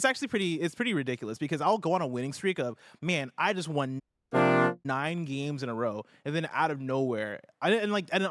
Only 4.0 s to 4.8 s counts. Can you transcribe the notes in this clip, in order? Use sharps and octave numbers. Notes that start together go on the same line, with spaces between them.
C3 F3 A#3 D4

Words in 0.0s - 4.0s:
actually pretty. It's pretty ridiculous because I'll go on a winning streak of man, I just won